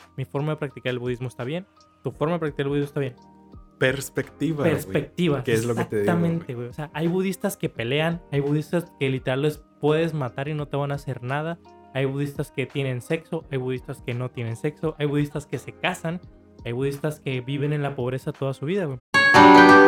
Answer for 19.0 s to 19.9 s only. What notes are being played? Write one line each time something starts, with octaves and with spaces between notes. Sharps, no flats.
C#5
F#3 G3 D4
B3 G5
G4